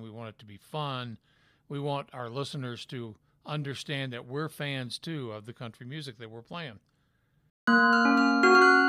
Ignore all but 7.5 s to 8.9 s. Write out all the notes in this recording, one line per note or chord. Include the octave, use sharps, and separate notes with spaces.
A#3 F#6
F6
C#4
F6
F#4 F6
F6
F#6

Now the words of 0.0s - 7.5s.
We want it to be fun. We want our listeners to understand that we're fans too of the country music that we're playing.